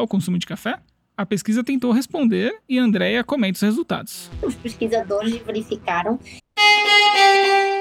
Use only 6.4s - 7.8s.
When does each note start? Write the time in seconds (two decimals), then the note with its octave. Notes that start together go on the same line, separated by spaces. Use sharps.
6.58 G#4
6.86 G#4
7.15 G4
7.45 G4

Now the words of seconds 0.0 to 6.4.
o consumo de café? A pesquisa tentou responder e Andrea comenta os resultados. Os pesquisadores verificaram